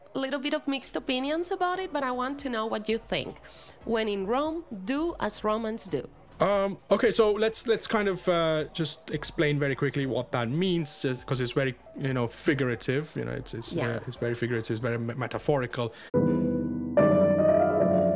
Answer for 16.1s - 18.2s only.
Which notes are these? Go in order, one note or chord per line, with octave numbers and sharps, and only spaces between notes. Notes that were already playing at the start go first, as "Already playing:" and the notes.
E2 C3 D#3 G3 C4 B4
F#2 D#3 G3 C4 D5
D#5
E5
F5
E5
F#2 D3 F3 D5